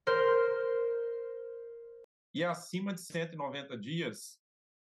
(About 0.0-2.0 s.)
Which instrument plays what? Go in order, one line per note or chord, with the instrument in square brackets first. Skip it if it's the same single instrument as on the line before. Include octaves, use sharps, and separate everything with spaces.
[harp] A#4 C5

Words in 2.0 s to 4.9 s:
e acima de 190 dias,